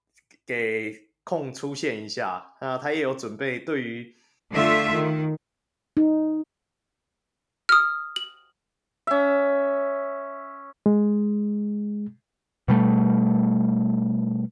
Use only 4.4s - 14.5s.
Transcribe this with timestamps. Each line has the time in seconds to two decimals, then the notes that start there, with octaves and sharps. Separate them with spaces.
4.51 D3 A3 F4 E5
4.94 D#3
5.97 D#4
7.69 D#6 F6
8.16 F#7
9.07 C#4 E5
10.86 G#3
12.68 B2 G3 A3